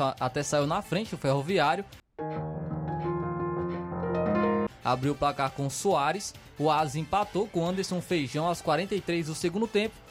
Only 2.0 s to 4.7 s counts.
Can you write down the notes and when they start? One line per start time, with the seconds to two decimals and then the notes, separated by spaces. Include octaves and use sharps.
2.19 D#3 G#5
2.36 D#2
2.53 F1
2.71 D#2
2.88 A#2 G#5
3.04 F3 F4
3.22 A#2 F4
3.39 A#2 F4
3.57 F2
3.74 F3
3.91 F1
4.03 A#4
4.09 F3
4.15 D#5
4.26 G#2 D#5
4.35 F4
4.43 A#4